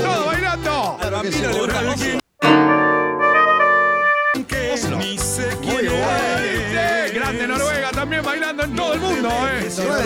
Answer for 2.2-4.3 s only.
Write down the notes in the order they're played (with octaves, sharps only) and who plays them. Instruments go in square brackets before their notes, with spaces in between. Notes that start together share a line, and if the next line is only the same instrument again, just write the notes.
[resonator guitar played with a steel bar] F#2 D3 F#3 A#3 D#4 [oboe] D5
[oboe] D5
D5
D#5
D#5
D5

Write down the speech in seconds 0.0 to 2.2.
Todo bailando. Al vampiro le gusta